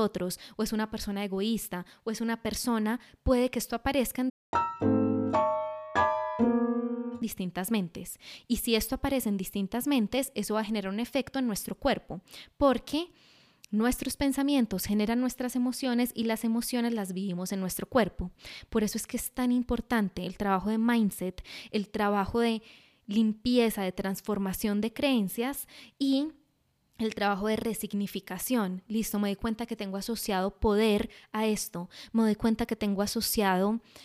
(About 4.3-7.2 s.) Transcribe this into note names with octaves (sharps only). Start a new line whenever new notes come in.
A#5 E6
G#2 A3 C4
D#5 A5 C#6
D#5 A5 B5 D6 G#6
A#3 B3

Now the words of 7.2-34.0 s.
distintas mentes. Y si esto aparece en distintas mentes, eso va a generar un efecto en nuestro cuerpo, porque Nuestros pensamientos generan nuestras emociones y las emociones las vivimos en nuestro cuerpo. Por eso es que es tan importante el trabajo de mindset, el trabajo de limpieza, de transformación de creencias y el trabajo de resignificación. Listo, me doy cuenta que tengo asociado poder a esto, me doy cuenta que tengo asociado